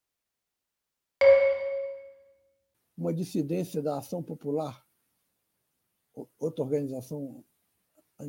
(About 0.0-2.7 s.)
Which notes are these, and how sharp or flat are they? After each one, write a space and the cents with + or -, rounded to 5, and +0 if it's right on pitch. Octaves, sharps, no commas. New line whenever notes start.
C#5 -20